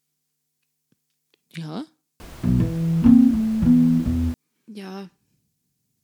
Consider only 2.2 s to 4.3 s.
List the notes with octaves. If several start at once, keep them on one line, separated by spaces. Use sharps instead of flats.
B1 D#3
E3
A#3 C4
A3
E3 B3
E2